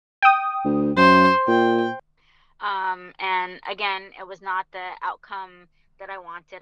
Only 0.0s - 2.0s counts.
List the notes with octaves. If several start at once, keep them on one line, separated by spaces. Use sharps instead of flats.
G5 D#6
D2
F#2 C5
A#2 G5